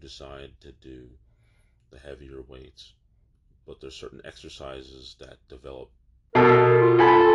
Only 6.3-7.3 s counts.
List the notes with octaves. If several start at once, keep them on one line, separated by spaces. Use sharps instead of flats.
B2 A4 A#4
F4
A4 G#5 B5